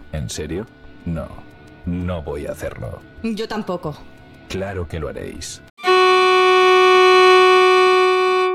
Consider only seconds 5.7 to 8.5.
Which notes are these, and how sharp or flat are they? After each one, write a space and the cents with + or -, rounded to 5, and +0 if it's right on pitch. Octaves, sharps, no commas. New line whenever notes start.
F#4 +0 D6 +5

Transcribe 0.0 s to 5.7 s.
¿En serio? No, no voy a hacerlo. Yo tampoco. Claro que lo haréis.